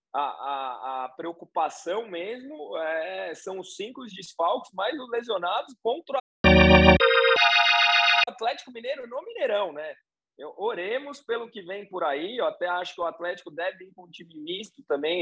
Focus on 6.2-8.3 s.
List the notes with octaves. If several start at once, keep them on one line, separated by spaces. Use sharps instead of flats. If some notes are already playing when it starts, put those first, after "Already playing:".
D#2 F#3 D5 G5 A#5
A#4 C5 D#6
F5 G#5 A#5 D#6 F#6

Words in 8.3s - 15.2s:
Atlético Mineiro no Mineirão, né? Eu, oremos pelo que vem por aí. Eu até acho que o Atlético deve ir com um time misto também.